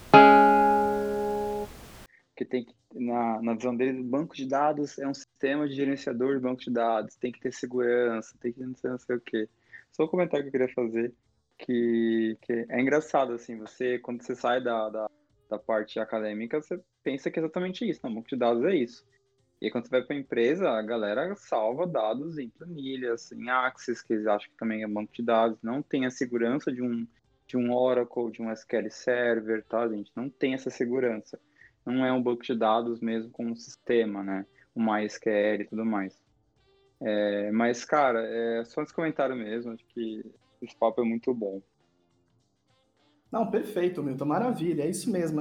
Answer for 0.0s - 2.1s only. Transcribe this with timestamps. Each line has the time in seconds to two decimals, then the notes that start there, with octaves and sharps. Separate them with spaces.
0.14 G#3 C#4 G#4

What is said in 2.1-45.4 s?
Porque tem que, na, na visão dele, banco de dados é um sistema de gerenciador de banco de dados, tem que ter segurança, tem que não sei, não sei o quê. Só um comentário que eu queria fazer, que, que é engraçado, assim, você, quando você sai da, da, da parte acadêmica, você pensa que é exatamente isso, não, banco de dados é isso e quando você vai para empresa, a galera salva dados em planilhas, em Axis, que eles acham que também é banco de dados, não tem a segurança de um, de um Oracle, de um SQL Server, tá, gente? Não tem essa segurança. Não é um banco de dados mesmo com um sistema, né? O MySQL e tudo mais. É, mas, cara, é só esse comentário mesmo, acho que esse papo é muito bom. Não, perfeito, Milton, maravilha, é isso mesmo.